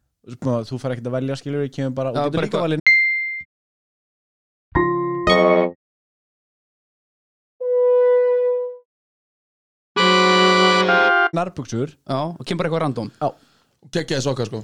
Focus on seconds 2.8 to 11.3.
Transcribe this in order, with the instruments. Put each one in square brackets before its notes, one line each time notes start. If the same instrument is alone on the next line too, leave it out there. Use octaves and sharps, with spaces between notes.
[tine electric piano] C7
[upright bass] C#3 [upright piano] F3 C6 A#6
[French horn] F2 [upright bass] F#3 [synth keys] D#5 C#6
[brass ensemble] B4
[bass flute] F#3 [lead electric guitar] G#4 C5 [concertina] B5 D6 F#6
[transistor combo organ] F4 G4 F5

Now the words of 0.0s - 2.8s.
Sko, þú fer ekkert að velja skilur kemur bara, Já, og getur bara líka valið